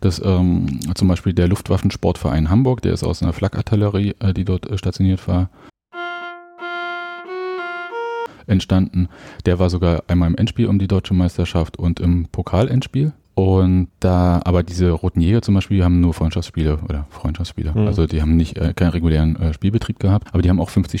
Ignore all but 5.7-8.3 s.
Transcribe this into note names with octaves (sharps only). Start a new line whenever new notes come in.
F4
F4
F#4
F4
A#4